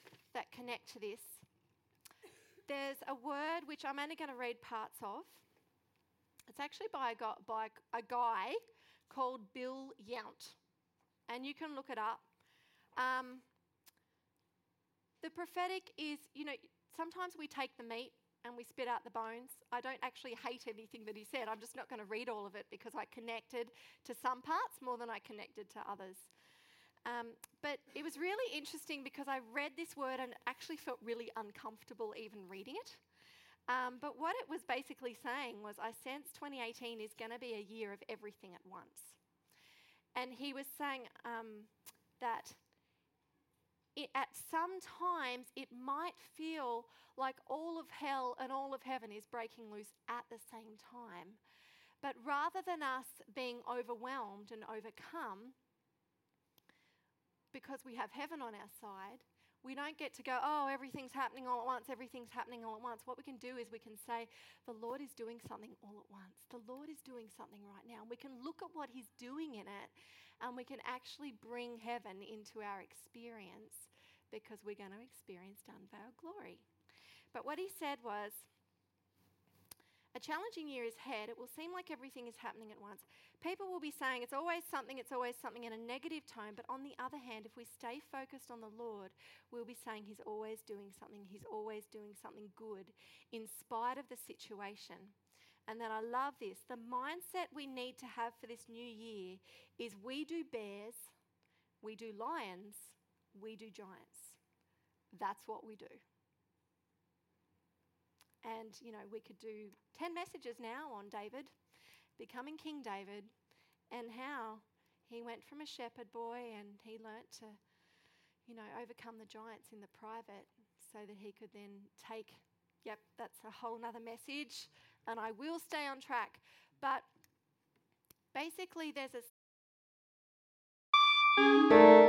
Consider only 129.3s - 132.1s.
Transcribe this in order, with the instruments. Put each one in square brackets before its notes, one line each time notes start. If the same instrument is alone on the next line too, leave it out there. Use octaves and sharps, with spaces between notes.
[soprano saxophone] D6
[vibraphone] C#4 [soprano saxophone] G#4
[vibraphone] D#4
[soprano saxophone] A3 [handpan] A#4 [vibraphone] D5